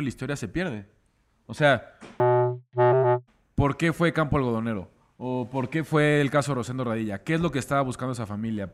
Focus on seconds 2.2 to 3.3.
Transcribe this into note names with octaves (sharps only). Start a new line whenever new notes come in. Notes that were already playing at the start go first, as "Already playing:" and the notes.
Already playing: B2
B2
C3
B2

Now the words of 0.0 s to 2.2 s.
la historia se pierde. O sea,